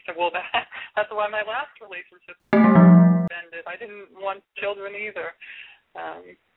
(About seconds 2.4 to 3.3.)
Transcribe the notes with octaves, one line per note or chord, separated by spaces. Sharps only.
A3
G3
F3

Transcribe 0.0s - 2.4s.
said, "Well, that that's why my last relationship